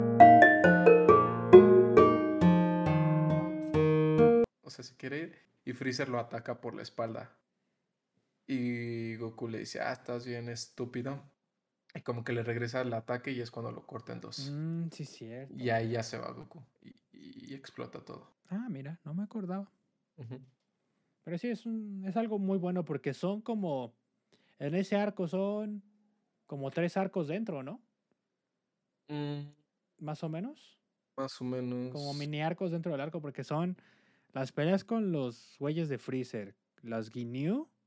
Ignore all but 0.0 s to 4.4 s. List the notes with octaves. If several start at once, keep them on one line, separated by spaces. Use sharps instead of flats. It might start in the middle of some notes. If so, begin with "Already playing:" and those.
Already playing: A#2 G#3
D#4 F5
D#5
F3 C5
A#4
A#2 G#4
G#3 F#4
D#4 G#4
F3
D#3
D#4
D#3
A#3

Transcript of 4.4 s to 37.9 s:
o sea, se quiere ir, y Freezer lo ataca por la espalda. Y Goku le dice, ah, estás bien estúpido. Y como que le regresa el ataque y es cuando lo corta en dos. Mm, sí, cierto. Y ahí ya se va Goku. Y, y explota todo. Ah, mira, no me acordaba. Pero sí, es, un, es algo muy bueno porque son como. En ese arco son como tres arcos dentro, ¿no? Mm, Más o menos. más o menos. Como mini arcos dentro del arco porque son las peleas con los güeyes de Freezer, las Ginyu